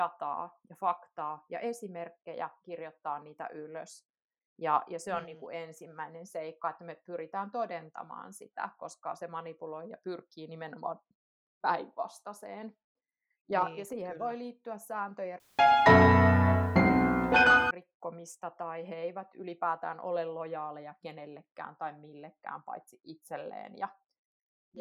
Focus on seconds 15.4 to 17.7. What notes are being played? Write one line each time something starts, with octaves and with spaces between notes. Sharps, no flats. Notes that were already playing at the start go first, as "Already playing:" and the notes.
F5 G#5
F#2 B2 A4 E5 B5 A#6
B1 C4 C7
B3 F#5 A5 F#6 G6 D#7
D#6 F#6